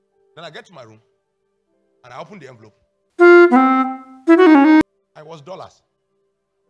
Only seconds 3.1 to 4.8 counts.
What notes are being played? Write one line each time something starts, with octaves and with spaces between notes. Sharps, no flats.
F4
B3
C4
E4
F#4
D#4
C#4
D#4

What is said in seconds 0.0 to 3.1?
Then I get to my room and I open the envelope.